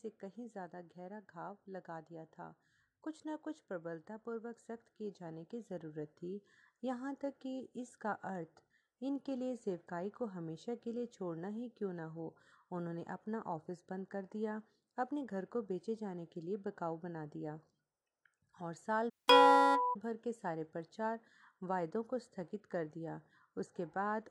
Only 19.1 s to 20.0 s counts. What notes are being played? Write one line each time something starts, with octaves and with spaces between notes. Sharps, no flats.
C#4 B4 G#5 B5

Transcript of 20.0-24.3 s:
भर के सारे प्रचार वायदों को स्थगित कर दिया। उसके बाद